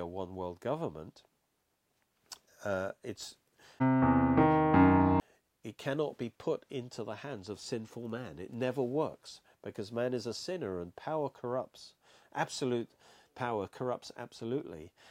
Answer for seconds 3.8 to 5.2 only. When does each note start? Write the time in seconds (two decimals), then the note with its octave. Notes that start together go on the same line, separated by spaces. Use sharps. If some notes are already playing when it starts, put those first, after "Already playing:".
Already playing: C3
4.02 E2
4.37 D#3
4.74 F#2